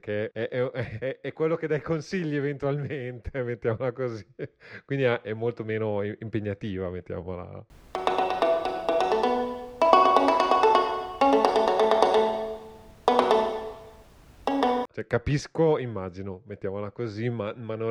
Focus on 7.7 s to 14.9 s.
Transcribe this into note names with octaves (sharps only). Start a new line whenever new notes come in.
F#3
F#3
F#3
F#3
E3
F#3
E3
F#3
A3
B3
E4
F#4
F#4
C#4
E4
F#4
F#4
A4
F#4
C#4
A3
F#3
A3
F#3
A3
A3
F#3
A3
B3
F#3
A3
C#4
B3